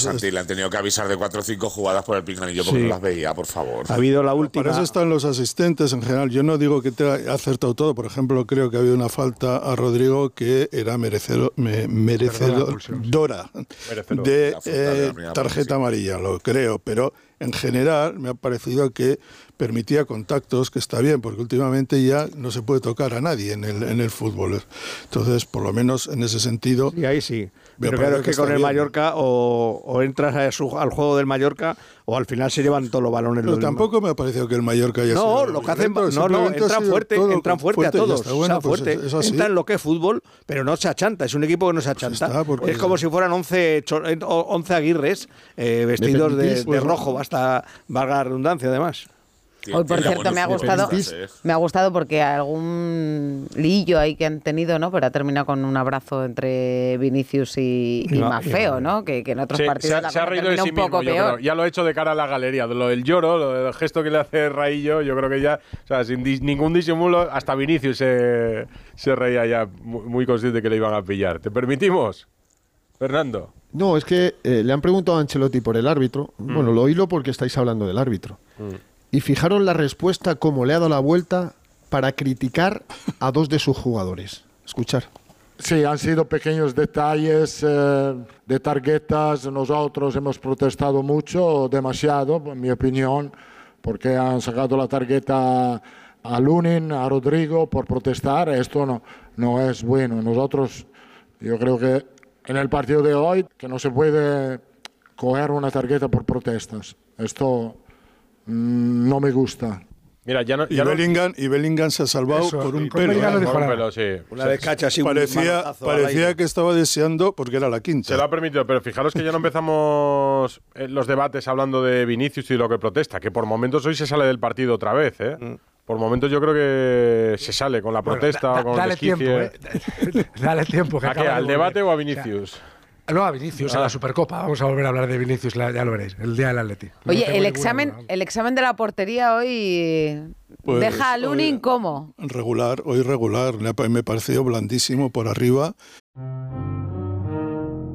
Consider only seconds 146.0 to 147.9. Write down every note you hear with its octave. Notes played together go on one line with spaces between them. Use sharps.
C3
G1 C4
G2 F#3
A2 D#3
F1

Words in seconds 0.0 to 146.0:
Santi, le han tenido que avisar de cuatro o cinco jugadas por el pinganillo porque Sí. no las veía, por favor. Ha habido la última. Para eso están los asistentes en general. Yo no digo que te ha acertado todo. Por ejemplo, creo que ha habido una falta a Rodrigo que era merecedor, me- merecedora Merecedor. De eh, tarjeta amarilla, lo creo. Pero en general me ha parecido que permitía contactos, que está bien, porque últimamente ya no se puede tocar a nadie en el, en el fútbol. Entonces, por lo menos en ese sentido. Y ahí sí. me Pero claro, es que con el bien. Mallorca o, o entras a su- al juego del Mallorca o al final se llevan todos los balones. Pero los mismos. tampoco me ha parecido que el Mallorca haya No, sido lo que hacen, no, no, entran fuerte, todo entran fuerte, a todos, está. Bueno, o sea, pues fuerte. es entran lo que es fútbol, pero no se achanta, es un equipo que no se achanta. está, porque- es como si fueran 11, cho- eh, o- 11 aguirres eh, vestidos de, de Pues- rojo, hasta valga la redundancia además. Hoy, por cierto, me ha gustado, me ha gustado porque algún lillo ahí que han tenido, ¿no? Pero ha terminado con un abrazo entre Vinicius y, y No, Mafeo, ¿no? Que, que en otros Sí, partidos se, ha- la se ha reído de sí un poco mismo, yo peor. creo. Ya lo he hecho de cara a la galería. Lo del lloro, lo del gesto que le hace Raillo, yo creo que ya, o sea, sin dis- ningún disimulo, hasta Vinicius se, se reía ya, muy, muy consciente que le iban a pillar. ¿Te permitimos, Fernando? No, es que eh, le han preguntado a Ancelotti por el árbitro. Mm. Bueno, lo oílo porque estáis hablando del árbitro. Y fijaron la respuesta como le ha dado la vuelta para criticar a dos de sus jugadores. Escuchar. Sí, han sido pequeños detalles eh, de tarjetas. Nosotros hemos protestado mucho, demasiado, en mi opinión, porque han sacado la tarjeta a Lunin, a Rodrigo, por protestar. Esto no, no es bueno. Nosotros, yo creo que en el partido de hoy, que no se puede coger una tarjeta por protestas. Esto mm, no me gusta. Mira, ya no. Y ya no- Bellingham, y Bellingham se ha salvado Eso, por y un pelo. Un nada. pelo, sí. Una descacha así, un parecía al parecía que estaba deseando porque era la quinta. Se lo ha permitido, pero fijaros que ya no empezamos eh, los debates hablando de Vinicius y lo que protesta, que por momentos hoy se sale del partido otra vez, ¿eh? Mm. Por momentos yo creo que se sale con la protesta da- o con el dale tiempo, ¿eh? Dale tiempo. Que ¿A qué? de ¿Al debate o a O sea, Vinicius? no, a Vinicius, en Ah. la Supercopa. Vamos a volver a hablar de Vinicius, ya lo veréis, el día del Atleti. No Oye, el examen, duda. el examen de la portería hoy Pues, deja a Lunin como. Regular, hoy regular. Me pareció blandísimo por arriba.